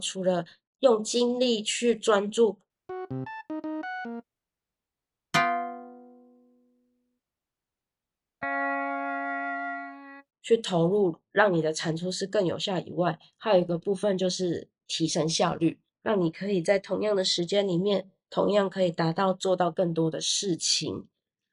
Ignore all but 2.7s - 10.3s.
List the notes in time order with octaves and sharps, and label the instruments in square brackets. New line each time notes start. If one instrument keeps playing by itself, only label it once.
[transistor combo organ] F#4
C3
A5
D#4
D#4
F#5
A#3
[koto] B3 F4 G5
[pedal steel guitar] C#4 [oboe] F5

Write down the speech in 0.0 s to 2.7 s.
除了用精力去专注。